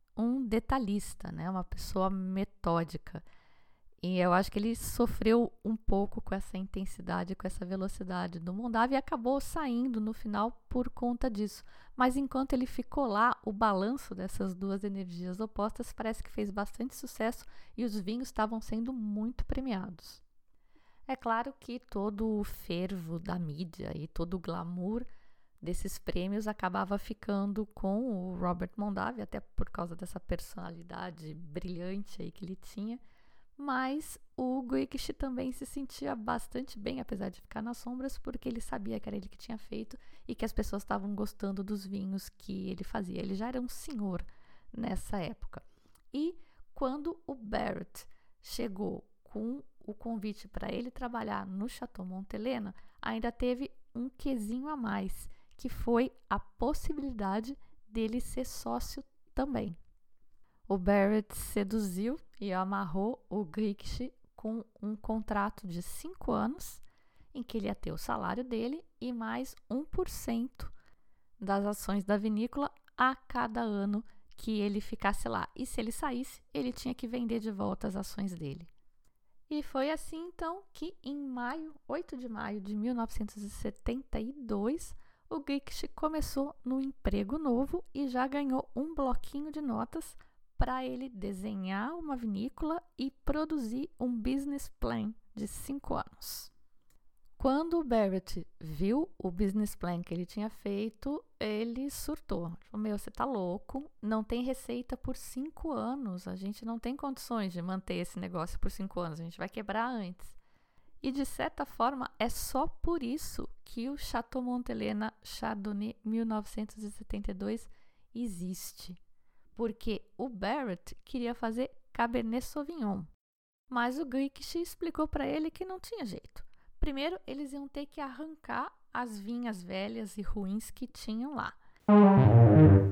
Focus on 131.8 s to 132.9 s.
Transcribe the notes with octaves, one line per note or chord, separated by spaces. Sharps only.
G#3
G3
C3
G#2
A#2
G#2
D#3
G2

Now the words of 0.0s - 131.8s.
um detalhista, né? uma pessoa metódica. E eu acho que ele sofreu um pouco com essa intensidade, com essa velocidade do Mondavi e acabou saindo no final por conta disso. Mas enquanto ele ficou lá, o balanço dessas duas energias opostas parece que fez bastante sucesso e os vinhos estavam sendo muito premiados. É claro que todo o fervo da mídia e todo o glamour desses prêmios acabava ficando com o Robert Mondavi, até por causa dessa personalidade brilhante aí que ele tinha. Mas o Guikish também se sentia bastante bem, apesar de ficar nas sombras, porque ele sabia que era ele que tinha feito e que as pessoas estavam gostando dos vinhos que ele fazia. Ele já era um senhor nessa época. E quando o Barrett chegou com o convite para ele trabalhar no Chateau Montelena, ainda teve um quesinho a mais que foi a possibilidade dele ser sócio também. O Barrett seduziu e amarrou o Griksch com um contrato de cinco anos, em que ele ia ter o salário dele e mais 1% das ações da vinícola a cada ano que ele ficasse lá. E se ele saísse, ele tinha que vender de volta as ações dele. E foi assim então que em maio, 8 de maio de 1972, o Giksch começou no emprego novo e já ganhou um bloquinho de notas para ele desenhar uma vinícola e produzir um business plan de cinco anos. Quando o Barrett viu o business plan que ele tinha feito, ele surtou. Falou, meu, você tá louco, não tem receita por cinco anos, a gente não tem condições de manter esse negócio por cinco anos, a gente vai quebrar antes. E de certa forma é só por isso que o Chateau Montelena Chardonnay 1972 existe. Porque o Barrett queria fazer Cabernet Sauvignon. Mas o Griksch explicou para ele que não tinha jeito. Primeiro, eles iam ter que arrancar as vinhas velhas e ruins que tinham lá.